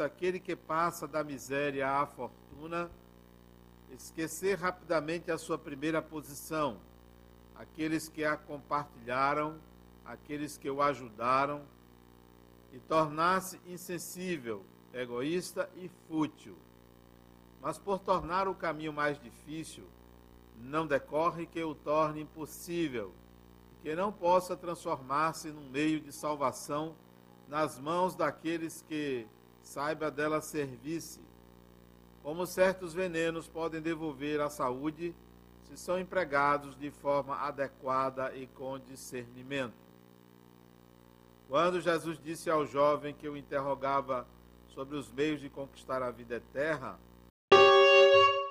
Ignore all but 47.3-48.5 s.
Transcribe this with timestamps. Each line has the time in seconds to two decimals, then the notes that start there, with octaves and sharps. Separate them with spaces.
47.52 G4 C#5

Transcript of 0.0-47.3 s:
aquele que passa da miséria à fortuna esquecer rapidamente a sua primeira posição, aqueles que a compartilharam, aqueles que o ajudaram, e tornar-se insensível, egoísta e fútil. Mas por tornar o caminho mais difícil, não decorre que o torne impossível, que não possa transformar-se num meio de salvação nas mãos daqueles que saiba dela servir-se. Como certos venenos podem devolver a saúde se são empregados de forma adequada e com discernimento. Quando Jesus disse ao jovem que o interrogava sobre os meios de conquistar a vida eterna,